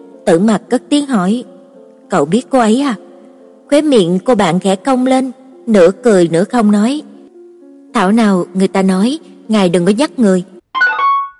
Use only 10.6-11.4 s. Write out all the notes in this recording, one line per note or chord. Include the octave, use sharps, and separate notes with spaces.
C6
F#6
A5
D#6
C#6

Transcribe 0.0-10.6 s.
Tử Mặc cất tiếng hỏi: "Cậu biết cô ấy à?" Khóe miệng cô bạn khẽ cong lên, nửa cười nửa không nói: "Thảo nào người ta nói, ngài đừng có nhắc người,